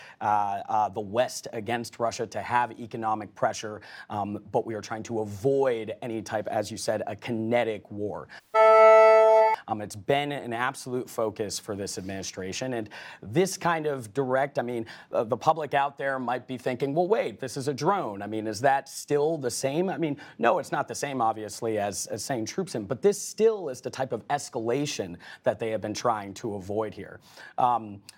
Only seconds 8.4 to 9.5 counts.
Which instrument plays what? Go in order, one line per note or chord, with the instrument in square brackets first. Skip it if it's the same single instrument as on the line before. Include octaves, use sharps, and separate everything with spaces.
[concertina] A4 E5